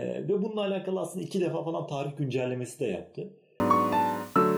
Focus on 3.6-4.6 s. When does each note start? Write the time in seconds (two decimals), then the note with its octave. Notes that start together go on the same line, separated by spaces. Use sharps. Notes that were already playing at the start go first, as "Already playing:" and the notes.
Already playing: G#2 F#3 B3 D4
3.70 C#6
3.92 A5
4.36 D3 F#3 A3 E6